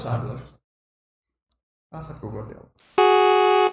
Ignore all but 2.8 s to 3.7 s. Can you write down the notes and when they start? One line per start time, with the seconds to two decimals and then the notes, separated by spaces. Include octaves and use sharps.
2.98 F#4 G#4